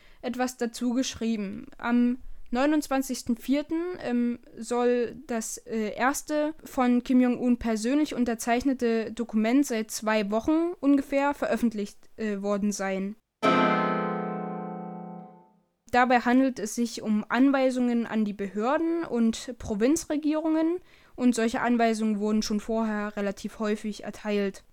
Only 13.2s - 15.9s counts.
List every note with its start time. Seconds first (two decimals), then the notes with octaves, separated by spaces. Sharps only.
13.42 F3 G#3 A3 B3 C4 D4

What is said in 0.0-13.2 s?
etwas dazu geschrieben. Am 29.04. Ähm, soll das äh, erste von Kim Jong-un persönlich unterzeichnete Dokument seit zwei Wochen ungefähr veröffentlicht äh, worden sein.